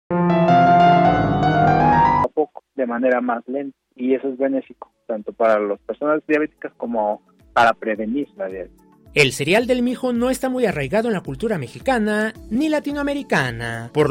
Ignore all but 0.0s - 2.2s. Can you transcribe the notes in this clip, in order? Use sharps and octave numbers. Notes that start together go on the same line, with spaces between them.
F3
E3 E5
C3 F5
F3 F5
F5
D3
E5
A1 F#5
G2
D#3 F#5
F5
G1
G5
E2 G#5
A#5
B5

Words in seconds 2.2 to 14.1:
a poco, de manera más lenta. Y eso es benéfico, tanto para las personas diabéticas como para prevenir la diabetes. El cereal del mijo no está muy arraigado en la cultura mexicana ni latinoamericana, por